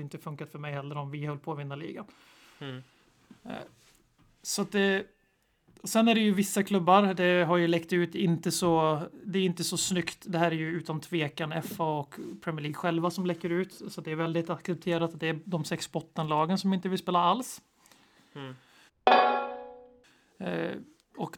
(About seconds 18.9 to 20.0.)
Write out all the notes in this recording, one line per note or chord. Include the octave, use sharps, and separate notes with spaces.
B3 C#4